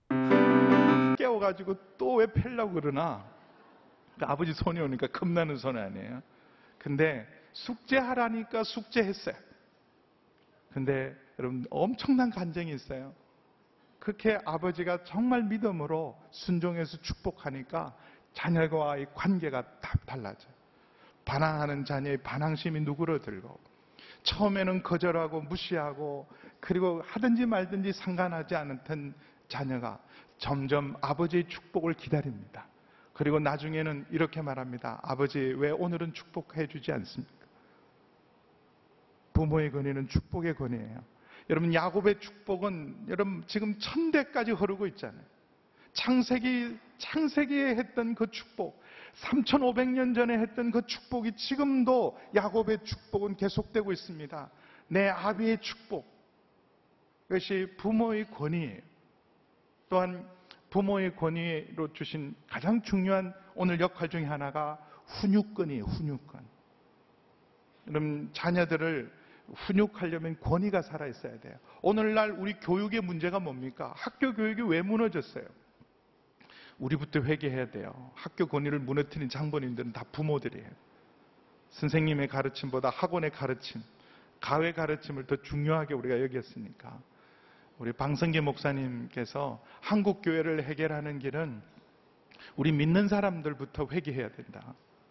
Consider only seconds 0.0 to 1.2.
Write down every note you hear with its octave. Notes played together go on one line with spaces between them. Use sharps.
C3
G3 B3 D4
C3
G3 B3 D4
C3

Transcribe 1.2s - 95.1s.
깨워가지고 또왜 팰라고 그러나 그 아버지 손이 오니까 겁나는 손이 아니에요. 근데 숙제하라니까 숙제했어요. 근데 여러분 엄청난 간정이 있어요. 그렇게 아버지가 정말 믿음으로 순종해서 축복하니까 자녀와의 관계가 다 달라져요. 반항하는 자녀의 반항심이 누구로 들고 처음에는 거절하고 무시하고 그리고 하든지 말든지 상관하지 않던 자녀가 점점 아버지의 축복을 기다립니다. 그리고 나중에는 이렇게 말합니다. 아버지, 왜 오늘은 축복해 주지 않습니까? 부모의 권위는 축복의 권위예요. 여러분, 야곱의 축복은 여러분 지금 천대까지 흐르고 있잖아요. 창세기, 창세기에 했던 그 축복, 3,500년 전에 했던 그 축복이 지금도 야곱의 축복은 계속되고 있습니다. 내 아비의 축복. 그것이 부모의 권위예요. 또한 부모의 권위로 주신 가장 중요한 오늘 역할 중에 하나가 훈육권이에요, 훈육권. 여러분, 자녀들을 훈육하려면 권위가 살아있어야 돼요. 오늘날 우리 교육의 문제가 뭡니까? 학교 교육이 왜 무너졌어요? 우리부터 회개해야 돼요. 학교 권위를 무너뜨린 장본인들은 다 부모들이에요. 선생님의 가르침보다 학원의 가르침, 가회 가르침을 더 중요하게 우리가 여겼으니까. 우리 방성계 목사님께서 한국 교회를 해결하는 길은 우리 믿는 사람들부터 회개해야 된다.